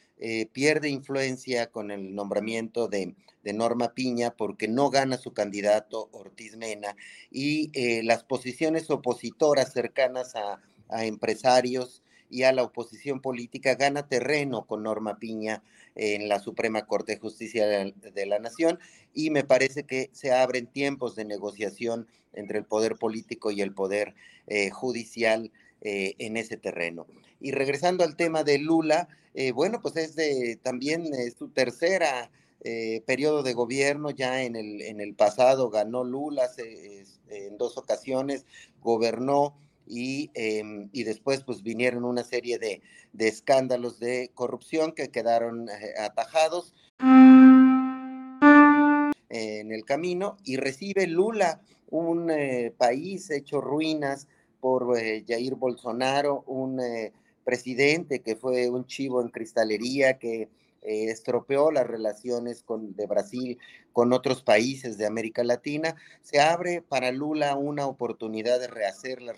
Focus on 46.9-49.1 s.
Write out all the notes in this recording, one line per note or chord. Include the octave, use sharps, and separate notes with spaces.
C4
D4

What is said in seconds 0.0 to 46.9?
eh, pierde influencia con el nombramiento de, Norma Piña porque no gana su candidato Ortiz Mena y eh, las posiciones opositoras cercanas a, empresarios y a la oposición política gana terreno con Norma Piña en la Suprema Corte de Justicia de, la Nación y me parece que se abren tiempos de negociación entre el poder político y el poder eh, judicial en ese terreno. Y regresando al tema de Lula, eh, bueno, pues es de, también su tercera eh, periodo de gobierno, ya en el, en el pasado ganó Lula en dos ocasiones, gobernó y, em, y, después pues vinieron una serie de, de escándalos de corrupción que quedaron eh, atajados